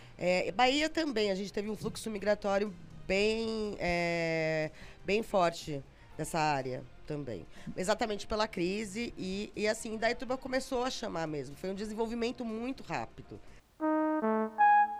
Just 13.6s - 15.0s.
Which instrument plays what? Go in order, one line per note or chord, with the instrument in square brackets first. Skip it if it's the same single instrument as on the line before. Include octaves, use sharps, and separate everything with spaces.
[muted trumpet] D#4
A3
G#5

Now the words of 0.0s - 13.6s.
É, Bahia também, a gente teve um fluxo migratório bem, é, bem forte nessa área também. Exatamente pela crise e, e assim, Daituba começou a chamar mesmo. Foi um desenvolvimento muito rápido.